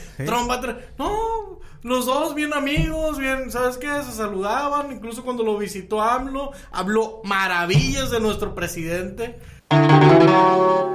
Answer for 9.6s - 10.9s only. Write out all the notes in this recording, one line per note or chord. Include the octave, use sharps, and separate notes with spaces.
D3 E4
D3
G4
D3 F#4
E3 E4
E3
F#3